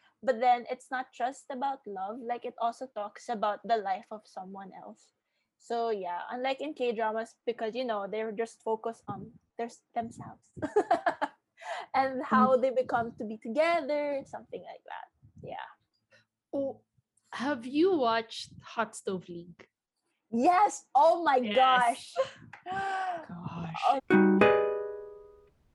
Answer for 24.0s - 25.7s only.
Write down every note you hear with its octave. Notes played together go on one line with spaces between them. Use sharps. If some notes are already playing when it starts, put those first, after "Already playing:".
G3 D#4 F#4
G4 G#4 B4 D5 D#5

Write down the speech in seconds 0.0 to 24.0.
but then it's not just about love, like it also talks about the life of someone else. So yeah, unlike in K dramas, because you know they're just focused on their themselves and how mm-hmm. they become to be together, something like that. Yeah. Oh, have you watched Hot Stove League? Yes. Oh my Yes. gosh. Gosh. Oh